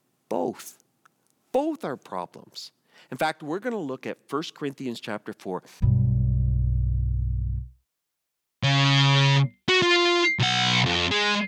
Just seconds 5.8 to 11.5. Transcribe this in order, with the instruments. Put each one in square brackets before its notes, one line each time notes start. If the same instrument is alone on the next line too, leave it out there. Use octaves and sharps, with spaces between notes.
[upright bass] B1 G2
[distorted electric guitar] C#3
F#4
F4
B1 F#5
F2
G#3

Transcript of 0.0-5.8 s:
both. Both are problems. In fact, we're going to look at 1 Corinthians chapter 4.